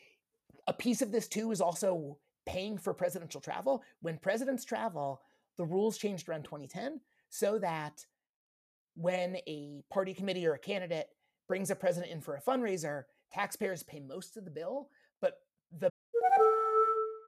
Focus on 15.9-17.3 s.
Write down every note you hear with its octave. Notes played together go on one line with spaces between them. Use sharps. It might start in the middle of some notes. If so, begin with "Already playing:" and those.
A#4
F#5
G5
A4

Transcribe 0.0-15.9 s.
a piece of this too is also paying for presidential travel. When presidents travel, the rules changed around 2010 so that when a party committee or a candidate brings a president in for a fundraiser, taxpayers pay most of the bill, but the